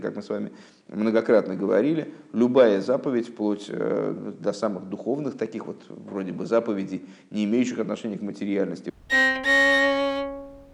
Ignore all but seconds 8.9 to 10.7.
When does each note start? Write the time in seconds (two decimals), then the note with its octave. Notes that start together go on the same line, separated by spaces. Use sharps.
9.11 C4 A#6
9.45 C#4 A#6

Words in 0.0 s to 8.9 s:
как мы с вами многократно говорили, любая заповедь, вплоть э, до самых духовных таких вот вроде бы заповедей, не имеющих отношения к материальности,